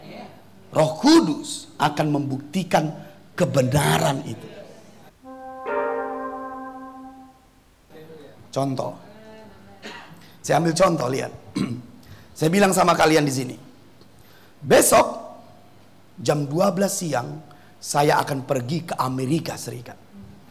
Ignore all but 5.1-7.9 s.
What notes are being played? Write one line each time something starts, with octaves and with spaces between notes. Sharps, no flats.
C4
G#4 A#4 D5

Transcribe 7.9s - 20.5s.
Contoh, saya ambil contoh, lihat. Saya bilang sama kalian di sini. Besok jam 12 siang saya akan pergi ke Amerika Serikat.